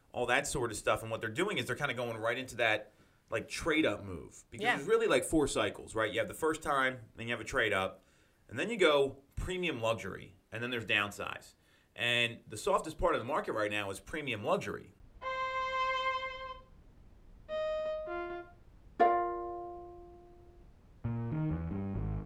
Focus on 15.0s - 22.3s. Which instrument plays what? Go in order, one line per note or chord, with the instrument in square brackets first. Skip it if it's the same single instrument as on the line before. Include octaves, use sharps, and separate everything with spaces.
[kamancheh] C5 C6
[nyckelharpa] D#5
F4
[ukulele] F4 A#4 D5 F5
[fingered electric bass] A#2
D#3
E2
G2
G#1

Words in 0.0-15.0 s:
all that sort of stuff. And what they're doing is they're kind of going right into that like trade-up move because Yeah. there's really like four cycles, right? You have the first time, then you have a trade-up, and then you go premium luxury, and then there's downsize. And the softest part of the market right now is premium luxury.